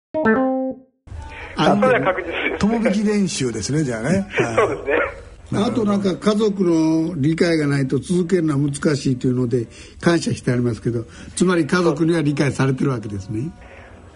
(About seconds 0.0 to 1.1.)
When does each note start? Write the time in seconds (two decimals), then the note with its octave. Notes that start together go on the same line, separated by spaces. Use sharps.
0.14 D#4
0.25 A3
0.36 C4